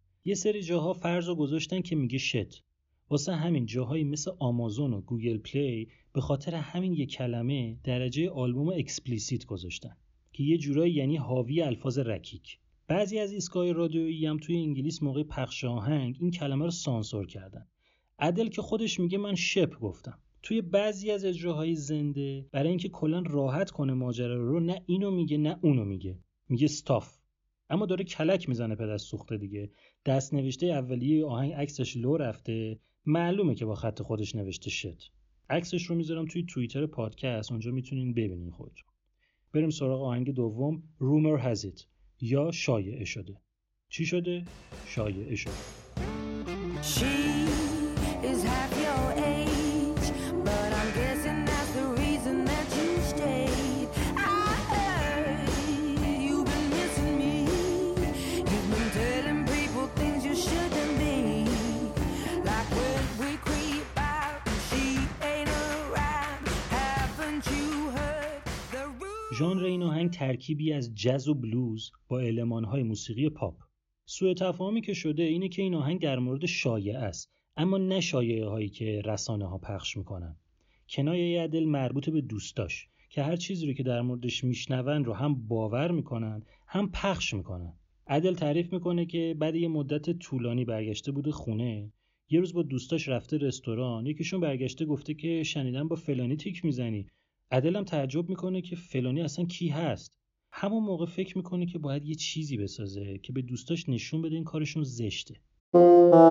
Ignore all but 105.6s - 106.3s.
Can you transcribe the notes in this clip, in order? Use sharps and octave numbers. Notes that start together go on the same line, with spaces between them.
F3
E3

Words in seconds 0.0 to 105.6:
یه سری جاها فرض رو گذاشتن که میگه shit. واسه همین جاهایی مثل آمازون و Google Play به خاطر همین یه کلمه درجه آلبوم explicit گذاشتن. که یه جورایی یعنی حاوی الفاظ رکیک. بعضی از ایستگاه رادیویی هم توی انگلیس موقع پخش آهنگ این کلمه رو سانسور کردن. ادل که خودش میگه من ship گفتم. توی بعضی از اجراهای زنده برای اینکه کلا راحت کنه ماجرا رو نه اینو میگه نه اونو میگه. میگه ستاف اما داره کلک می‌زنه پدر سوخته دیگه. دست نوشته اولیه آهنگ عکسش لو رفته. معلومه که با خط خودش نوشته شت عکسش رو می‌ذارم توی توییتر پادکست. اونجا می‌تونین ببینین خودتون. بریم سراغ آهنگ دوم. رومر هزیت یا شایعه شده. چی شده؟ شایعه شده. آهنگ ترکیبی از جز و بلوز با المانهای موسیقی پاپ. سوء تفاهمی که شده اینه که این آهنگ در مورد شایعه است اما نه شایعه هایی که رسانه ها پخش می‌کنن. کنایه عدل مربوط به دوستاش که هر چیزی رو که در موردش میشنون رو هم باور می‌کنن هم پخش می‌کنن. عدل تعریف می‌کنه که بعد یه مدت طولانی برگشته بوده خونه یه روز با دوستاش رفته رستوران یکیشون برگشته گفته که شنیدم با فلانی تیک می‌زنی. ادل هم تعجب می‌کنه که فلانی اصلا کی هست. همون موقع فکر می‌کنه که باید یه چیزی بسازه که به دوستاش نشون بده این کارشون زشته.